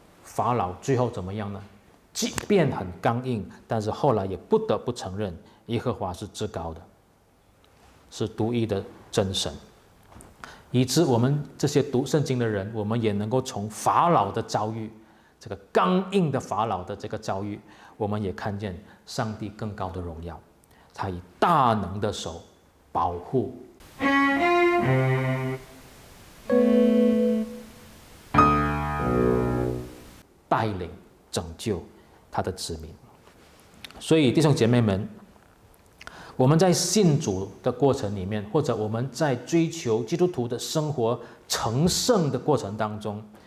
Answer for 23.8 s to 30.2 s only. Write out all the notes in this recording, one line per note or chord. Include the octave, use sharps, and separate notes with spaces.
C#4
F4
C3
A3 B3 B4 C#5
D2 D#6
B1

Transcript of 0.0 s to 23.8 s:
法老最后怎么样呢？即便很刚硬，但是后来也不得不承认耶和华是至高的，是独一的真神。以致我们这些读圣经的人，我们也能够从法老的遭遇，这个刚硬的法老的这个遭遇，我们也看见上帝更高的荣耀。他以大能的手保护、